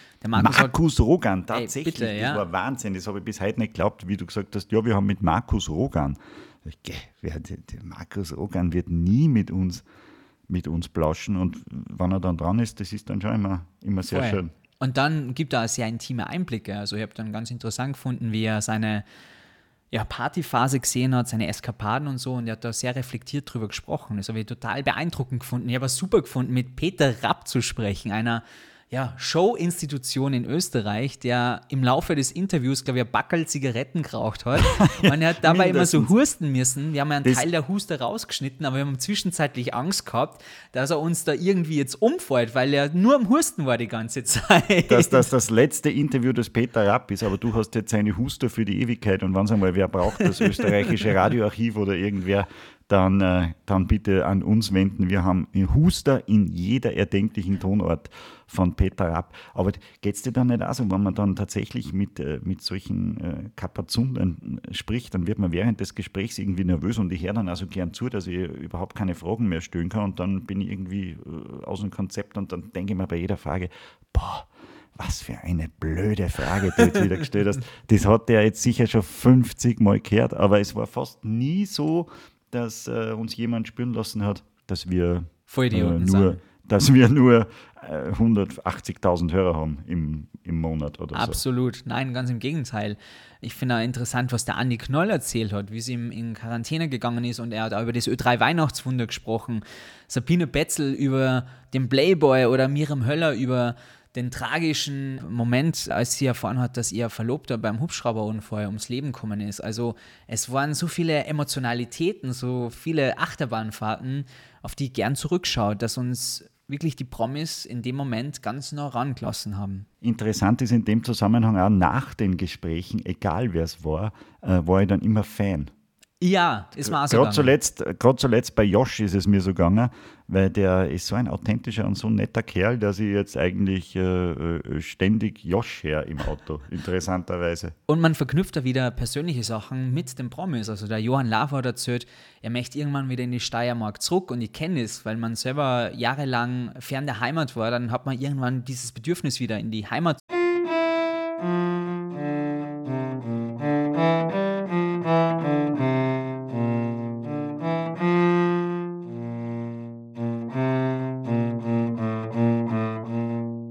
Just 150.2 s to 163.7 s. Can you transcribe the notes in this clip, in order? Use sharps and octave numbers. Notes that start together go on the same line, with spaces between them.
F4
E4
F3
D3
C3
A#2
D3
E3
G3
F3
E3
D3
C3
A#2
D3
E3
F3
A#2
A#2
C3
A#2
A#2
A2
A#2
A2
A#2